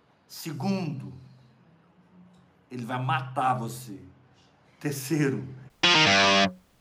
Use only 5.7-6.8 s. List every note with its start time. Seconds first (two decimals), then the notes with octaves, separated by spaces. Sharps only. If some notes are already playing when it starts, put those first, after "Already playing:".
5.84 F3
5.95 D#3
6.06 G2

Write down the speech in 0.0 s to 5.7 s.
Segundo, ele vai matar você. Terceiro,